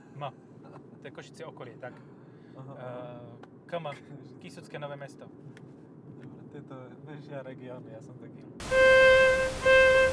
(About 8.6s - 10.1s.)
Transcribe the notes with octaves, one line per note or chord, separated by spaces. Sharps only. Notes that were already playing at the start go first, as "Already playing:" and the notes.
C5
C5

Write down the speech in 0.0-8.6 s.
M. To je Košice okolie, tak. Aha. Uh, KM, Kisucké nové mesto. Dobre, tieto bežia regióny, ja som taký